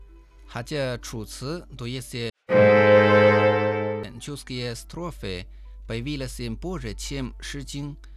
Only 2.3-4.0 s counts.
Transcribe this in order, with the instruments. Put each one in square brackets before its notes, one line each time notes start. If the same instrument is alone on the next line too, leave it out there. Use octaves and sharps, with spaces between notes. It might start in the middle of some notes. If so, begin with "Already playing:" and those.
[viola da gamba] G#2 A4 [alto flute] C5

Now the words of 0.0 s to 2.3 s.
Хотя чуцы, то есть